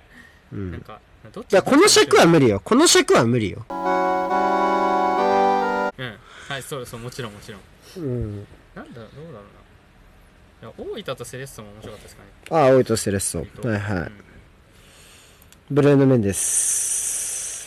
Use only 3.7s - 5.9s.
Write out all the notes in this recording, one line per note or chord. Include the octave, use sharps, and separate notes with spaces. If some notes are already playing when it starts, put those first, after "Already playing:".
Already playing: F#3 C#4 E4
F#4 F#5
G3 C#4 E4 F#4 F#5
G3 B3 D4 G4 G5
A#4 A#5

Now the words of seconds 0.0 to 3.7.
う。うん。なんかどっちいや、この尺は無理よ。この尺は無理よ。